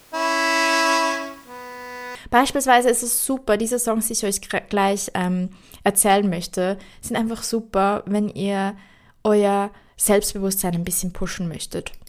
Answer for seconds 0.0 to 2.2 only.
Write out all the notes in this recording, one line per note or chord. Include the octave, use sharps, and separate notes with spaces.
C#4 E4
B3